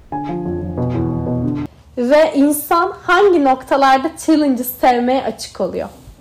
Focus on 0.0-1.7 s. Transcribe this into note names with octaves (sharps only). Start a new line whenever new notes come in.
D3 G#5
F3
F2
F2
B2
E2
E2
B2
D3